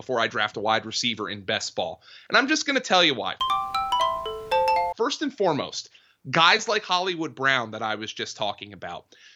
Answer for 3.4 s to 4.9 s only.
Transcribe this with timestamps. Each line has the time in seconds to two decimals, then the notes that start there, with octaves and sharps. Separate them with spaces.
3.41 C6
3.50 G5 D6
3.74 G5 E6
3.92 B5
4.00 E5 C6
4.26 A4
4.51 C5 A5
4.68 A5
4.76 F5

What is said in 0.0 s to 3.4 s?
before I draft a wide receiver in best ball. And I'm just going to tell you why.